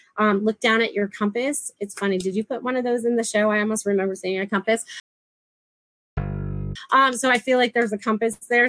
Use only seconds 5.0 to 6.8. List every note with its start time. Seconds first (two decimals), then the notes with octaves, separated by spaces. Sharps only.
6.17 G1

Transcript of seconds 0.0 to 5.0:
um, look down at your compass. It's funny. Did you put one of those in the show? I almost remember seeing a compass.